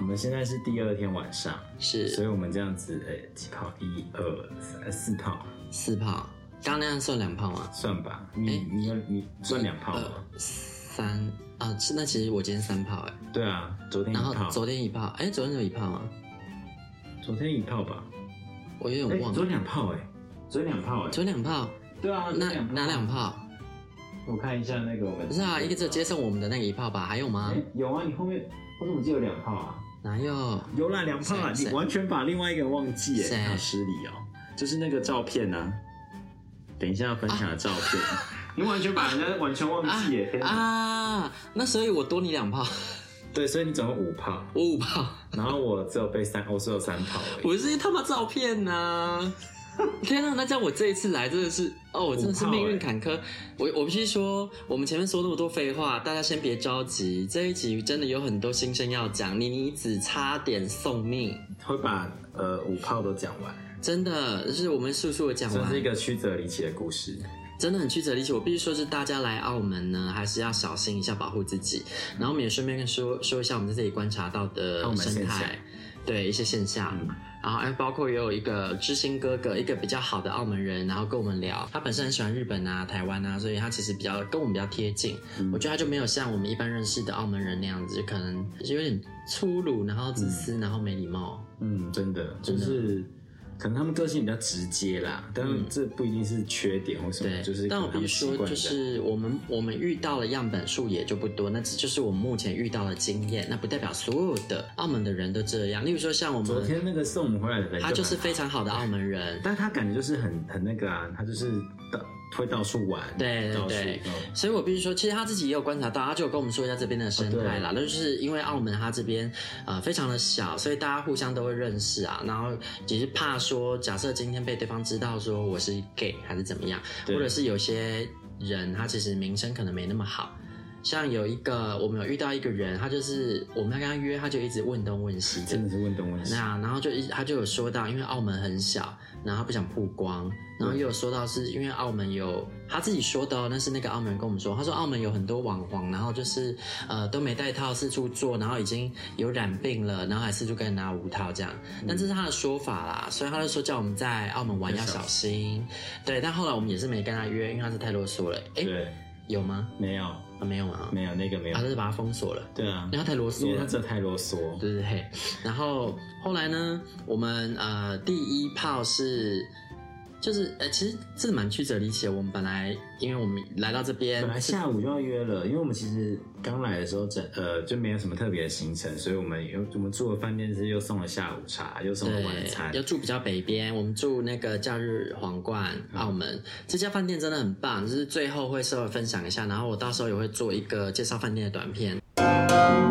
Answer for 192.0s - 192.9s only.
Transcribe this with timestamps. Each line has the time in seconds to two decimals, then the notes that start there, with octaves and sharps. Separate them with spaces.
192.17 G1 F3
192.49 F3
192.67 C#3 F#3 A#3